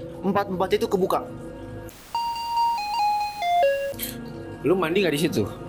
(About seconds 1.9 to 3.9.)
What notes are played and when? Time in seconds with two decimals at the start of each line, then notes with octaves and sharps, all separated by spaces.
2.15 A#5
2.36 A#5
2.57 A#5
2.78 G#5
2.94 A#5
2.99 G#5
3.21 G#5
3.42 F5
3.63 C#5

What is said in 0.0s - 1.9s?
empat empatnya itu kebuka